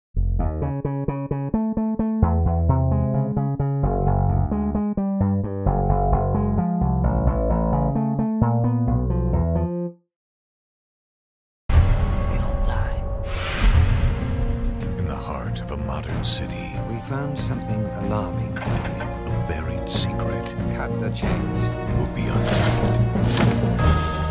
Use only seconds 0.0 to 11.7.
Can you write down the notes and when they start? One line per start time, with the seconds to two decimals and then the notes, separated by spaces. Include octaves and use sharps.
0.16 F1
0.39 D#2
0.62 C#3
0.85 C#3
1.08 C#3
1.31 C#3
1.54 A3
1.77 A3
1.99 A3
2.22 E2
2.45 E2
2.69 C3
2.91 G#3
3.14 C#3
3.37 C#3
3.59 C#3
3.83 F#1
4.06 F#1
4.29 D2
4.51 G#3
4.75 G#3
4.97 G3
5.20 G2
5.44 G2
5.66 F#1
5.89 F#1
6.12 F#1
6.34 G#3
6.58 F3
6.81 C2
7.03 A1
7.27 A1
7.50 A1
7.73 C#3
7.95 A3
8.19 A3
8.41 A#2
8.64 B3
8.87 B1
9.10 F3
9.33 E2
9.55 F3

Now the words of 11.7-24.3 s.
We all die. In the heart of a modern city, We found something alarming today. a buried secret Cut the chains. will be unearthed.